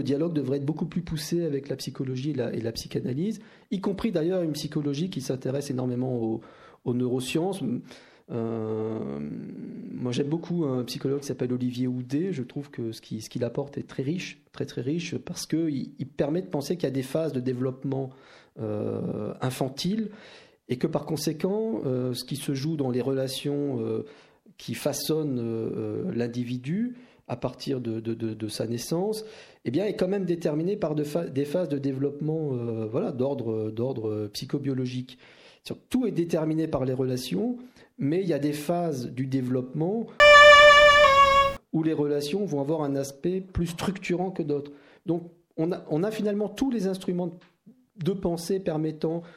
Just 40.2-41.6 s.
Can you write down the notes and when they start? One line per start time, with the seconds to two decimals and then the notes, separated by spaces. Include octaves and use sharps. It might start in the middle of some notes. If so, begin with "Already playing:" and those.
Already playing: D5
41.03 C#5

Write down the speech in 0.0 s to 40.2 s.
dialogue devrait être beaucoup plus poussé avec la psychologie et la, psychanalyse, y compris d'ailleurs une psychologie qui s'intéresse énormément aux, aux neurosciences. Euh, moi, j'aime beaucoup un psychologue qui s'appelle Olivier Houdet. Je trouve que ce qu'il ce qu'il apporte est très riche, très très riche, parce qu'il il permet de penser qu'il y a des phases de développement euh, infantile et que par conséquent, euh, ce qui se joue dans les relations euh, qui façonnent euh, l'individu à partir de, de, de, sa naissance, eh bien, est quand même déterminé par des phases de développement, voilà, d'ordre d'ordre psychobiologique. Tout est déterminé par les relations, mais il y a des phases du développement